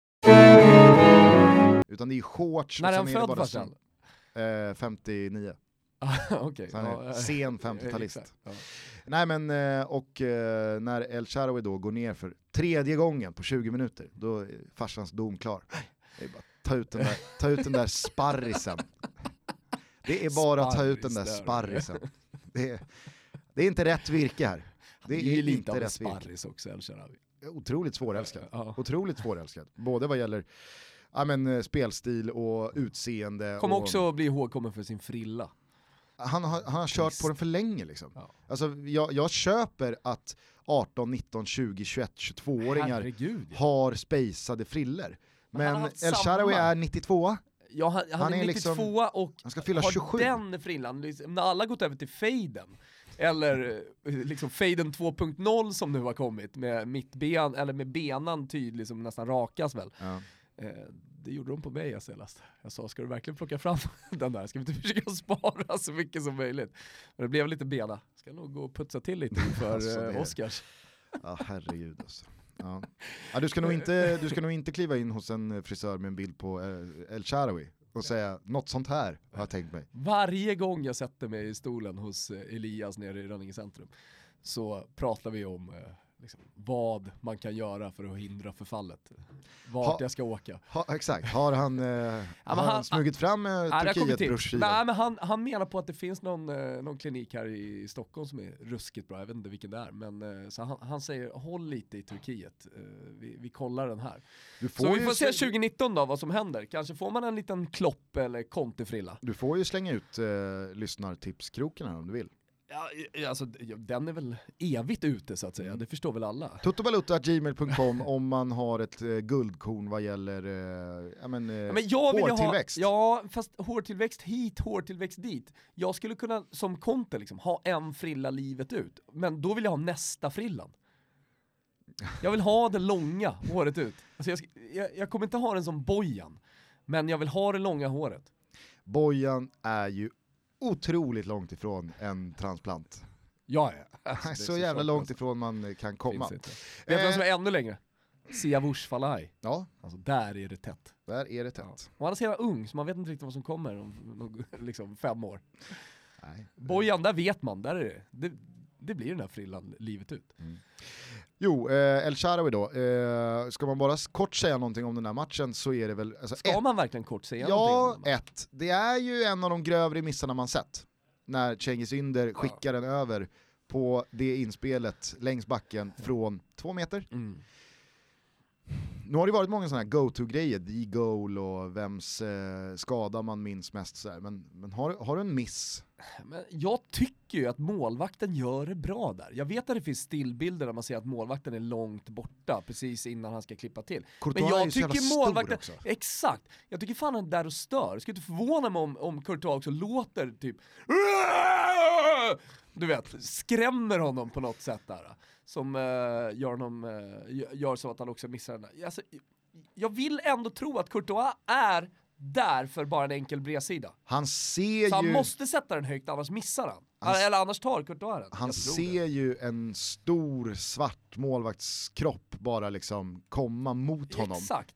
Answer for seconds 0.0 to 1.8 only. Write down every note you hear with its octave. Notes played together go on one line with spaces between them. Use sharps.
B2 A3 E4 A4
C#3 G#3 D#4 A4
G#2 E3 G#3 D#4
G#2 F#3 C#4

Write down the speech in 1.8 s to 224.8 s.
Utan det är ju shorts När är han det född bara farsan? Eh, 59. Okej. Så han är ja, sen 50-talist. exakt, ja. Nej men, eh, och eh, när El Shaarawy då går ner för tredje gången på 20 minuter, då är farsans dom klar. Det är bara ta ut den där, ta ut den där sparrisen. Det är bara att ta ut den där Sparris där. sparrisen. Det är, det är inte rätt virke här. Det är lite inte av en virke. sparris också, El Sharawi. Otroligt svårälskad. Ja. Otroligt svårälskad. Både vad gäller ja, men, eh, spelstil och utseende. Kommer och, också bli ihågkommen för sin frilla. Han, har, han har kört på den för länge liksom. Ja. Alltså, jag, jag köper att 18, 19, 20, 21, 22-åringar Herregud. ja. har spejsade friller. Men Men El. Sharawi är 92 Ja, han, han, Han är är 92 liksom- och han ska fylla har 27. den frillan, liksom, när alla gått över till faden, eller eh, liksom faden 2.0 som nu har kommit med mittben, eller med benan tydlig som nästan rakas väl. ja. Eh, det gjorde de på mig jag senast. Jag sa, ska du verkligen plocka fram den där? Ska vi inte försöka spara så mycket som möjligt? Men det blev lite bena. Ska nog gå och putsa till lite inför Alltså, eh, Oscars. ja, herregud alltså. Ja. Ja, du, ska nog inte, du ska nog inte kliva in hos en frisör med en bild på eh, El Sharawi och säga något sånt här har jag tänkt mig. Varje gång jag sätter mig i stolen hos Elias nere i Rönninge centrum så pratar vi om liksom, vad man kan göra för att hindra förfallet. Vart Ha- jag ska åka. Ha, exakt, har han, eh, har men han, han- smugit fram eh, Ja, har. Turkiet-broschyren? Nej men han, han menar på att det finns någon, eh, någon klinik här i Stockholm som är ruskigt bra, jag vet inte vilken det är. Men eh, så han, han säger håll lite i Turkiet, eh, vi, vi kollar den här. Du Så vi får se slä- 2019 då vad som händer, kanske får man en liten klopp eller kontefrilla. Du får ju slänga ut eh, lyssnartipskroken här om du vill. Ja, alltså den är väl evigt ute så att säga, det förstår väl alla. Totovaluta.gmail.com om man har ett eh, guldkorn vad gäller eh, ja, men, eh, Ja, men jag vill ju ha, hårtillväxt. ja fast hårtillväxt hit, hårtillväxt dit. Jag skulle kunna som Conte liksom ha en frilla livet ut, men då vill jag ha nästa frillan. Jag vill ha det långa håret ut. Alltså jag, jag, jag kommer inte ha den som Bojan, men jag vill ha det långa håret. Bojan är ju otroligt långt ifrån en transplant. Ja, ja. Alltså, så, jävla långt ifrån man kan komma. Vet du vad som är ännu längre? Siavush Falai. Ja. Alltså där är det tätt. Där är det tätt. Ja. Och han är så jävla ung så man vet inte riktigt vad som kommer om liksom fem år. Nej. Bojan, där vet man, där är det. det det blir den här frillan livet ut. Mm. Jo, eh, El Sharawi då, eh, ska man bara kort säga någonting om den här matchen så är det väl... Alltså, ska ett, man verkligen kort säga ja, någonting? Ja, ett. Det är ju en av de grövre missarna man sett. När Cengiz Ynder skickar ja. den över på det inspelet längs backen från två meter. Mm. Nu har det varit många sådana här go-to-grejer, the goal och vems eh, skada man minns mest så men, men har, har du en miss? Men jag tycker ju att målvakten gör det bra där. Jag vet att det finns stillbilder där man ser att målvakten är långt borta precis innan han ska klippa till. Courtois men jag tycker målvakten, också. exakt, jag tycker fan han är där och stör. Jag skulle inte förvåna mig om, om Courtois också låter typ du vet, skrämmer honom på något sätt där. Som uh, gör, honom, uh, gör så att han också missar den där. Alltså, jag vill ändå tro att Courtois är där för bara en enkel bredsida. Han ser så han måste sätta den högt, annars missar han. Han Eller annars tar Courtois den. Han ser det. ju en stor svart målvaktskropp bara liksom komma mot honom Exakt.